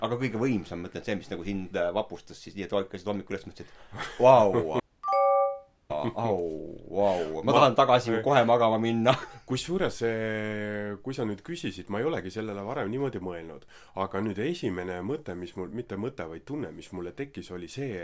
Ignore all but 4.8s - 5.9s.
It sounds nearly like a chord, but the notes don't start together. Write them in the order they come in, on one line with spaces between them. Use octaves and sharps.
D6 G5 C#5